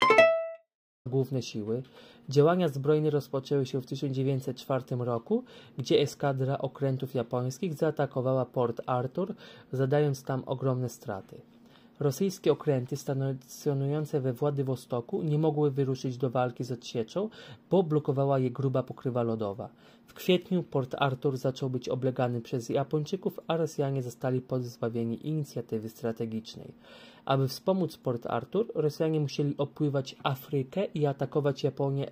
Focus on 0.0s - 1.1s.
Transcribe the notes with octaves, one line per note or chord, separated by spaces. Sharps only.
C6
A4
E5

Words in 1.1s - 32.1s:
główne siły. Działania zbrojne rozpoczęły się w 1904 roku, gdzie eskadra okrętów japońskich zaatakowała Port Arthur, zadając tam ogromne straty. Rosyjskie okręty stacjonujące we Władywostoku nie mogły wyruszyć do walki z odsieczą, bo blokowała je gruba pokrywa lodowa. W kwietniu Port Arthur zaczął być oblegany przez Japończyków, a Rosjanie zostali pozbawieni inicjatywy strategicznej. Aby wspomóc Port Arthur, Rosjanie musieli opływać Afrykę i atakować Japonię